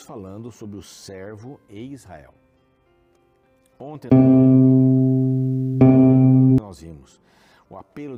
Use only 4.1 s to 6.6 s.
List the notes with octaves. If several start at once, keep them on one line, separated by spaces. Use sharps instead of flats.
C3
C3